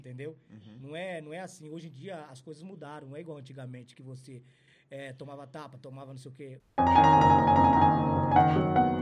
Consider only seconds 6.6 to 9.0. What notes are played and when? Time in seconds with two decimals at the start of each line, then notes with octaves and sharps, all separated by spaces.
6.78 F2 G#5
6.87 A#5
6.96 D#3 G#5
7.04 A#5
7.13 G#5
7.17 F#1 A#5
7.30 G#5
7.37 F#1 A#5
7.47 G#5
7.56 F2 A#5
7.64 G#5
7.73 A#5
7.77 D#3 G#5
7.96 F#1
8.16 F#1
8.31 G#5
8.36 D#3 F#5
8.56 F#3
8.75 B3 F#5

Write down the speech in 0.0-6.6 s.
Entendeu? Não, é, não é assim. Hoje em dia as coisas mudaram. Não é igual antigamente que você é, tomava tapa, tomava não sei o quê.